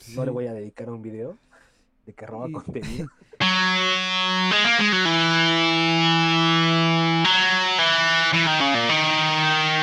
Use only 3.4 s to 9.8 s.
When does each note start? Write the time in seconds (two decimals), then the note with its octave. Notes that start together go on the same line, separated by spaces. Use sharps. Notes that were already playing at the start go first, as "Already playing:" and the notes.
3.42 F#3
4.51 G#3
4.65 A#3
4.79 G#3
4.93 F#3
5.05 E3
7.25 F#3
7.79 E3
8.34 E3
8.47 D#3
8.61 C#3
8.75 A#2
8.89 D#3